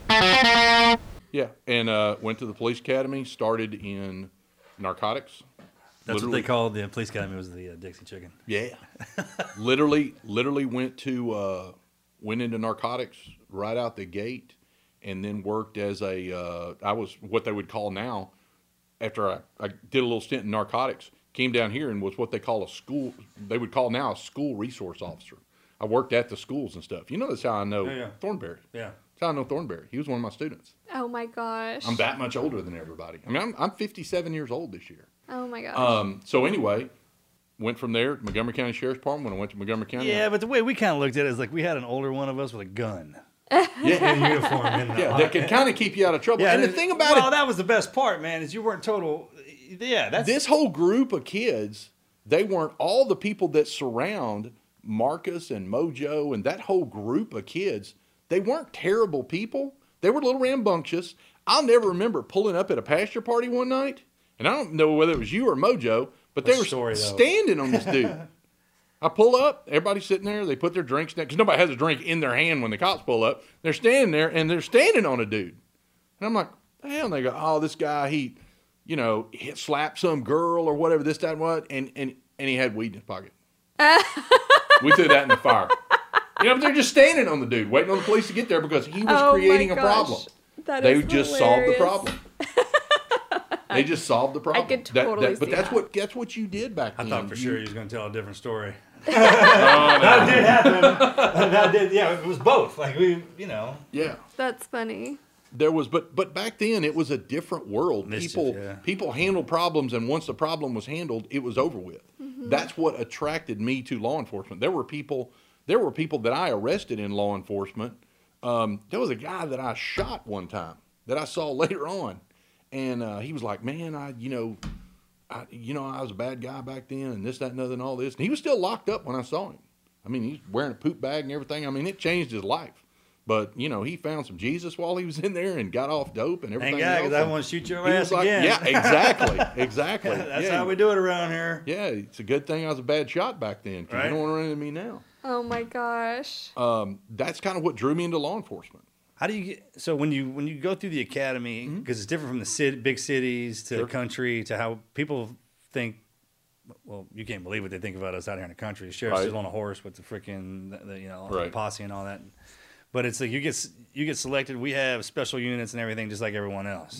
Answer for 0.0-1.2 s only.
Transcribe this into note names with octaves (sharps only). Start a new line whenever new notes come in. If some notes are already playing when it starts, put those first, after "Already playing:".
A3
F#3
C4
A#3
A#3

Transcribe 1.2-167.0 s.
Yeah, and uh, went to the police academy. Started in narcotics. That's Literally- what they called the police academy was the uh, Dixie Chicken. Yeah, literally, literally went to uh, went into narcotics right out the gate, and then worked as a uh, I was what they would call now after I, I did a little stint in narcotics. Came down here and was what they call a school. They would call now a school resource officer. I worked at the schools and stuff. You know that's how I know Yeah, yeah. Thornberry. Yeah. That's how I know Thornberry. He was one of my students. Oh my gosh. I'm that much older than everybody. I mean, I'm, I'm 57 years old this year. Oh my gosh. Um, so anyway, went from there to Montgomery County Sheriff's Department. When I went to Montgomery County, Yeah, but the way we kind of looked at it is like we had an older one of us with a gun yeah, in uniform. In the, yeah, that can kind of keep you out of trouble. Yeah, and the and- thing about well, it, well, that was the best part, man, is you weren't total. Yeah, that's this whole group of kids, they weren't all the people that surround Marcus and Mojo and that whole group of kids. They weren't terrible people. They were a little rambunctious. I'll never remember pulling up at a pasture party one night, and I don't know whether it was you or Mojo, but they What's were story, standing on this dude. I pull up, everybody's sitting there. They put their drinks down because nobody has a drink in their hand when the cops pull up. They're standing there and they're standing on a dude, and I'm like, the hell? And they go, oh, this guy, he, you know, he slapped some girl or whatever, this, that, and what, and and and he had weed in his pocket. we threw that in the fire. You know, but they're just standing on the dude, waiting on the police to get there because he was Oh creating a problem. That they is just solved the problem. they just solved the problem. I could totally that- but see that's that. what that's what you did back I then. I thought for You- sure he was going to tell a different story. that did happen. that did. Yeah, it was both. Like we, you know. Yeah. That's funny. There was, but but back then it was a different world. Mischief, people yeah. people handled problems, and once the problem was handled, it was over with. That's what attracted me to law enforcement. There were people, there were people that I arrested in law enforcement. Um, there was a guy that I shot one time that I saw later on, and uh, he was like, "Man, I you know, I you know I was a bad guy back then, and this that and other and all this." And he was still locked up when I saw him. I mean, he's wearing a poop bag and everything. I mean, it changed his life. But you know, he found some Jesus while he was in there and got off dope and everything. Thank God, because I want to shoot your ass like, again. Yeah, exactly, exactly. That's yeah. how we do it around here. Yeah, it's a good thing I was a bad shot back then because Right. you don't want to run into me now. Oh my gosh. Um, that's kind of what drew me into law enforcement. How do you get so when you when you go through the academy because it's different from the city, big cities to Mm-hmm. Sure. country to how people think. Well, you can't believe what they think about us out here in the country. The sheriff's Right. still on a horse with the freaking the, the, you know the Right. posse and all that. But it's like you get you get selected. We have special units and everything, just like everyone else.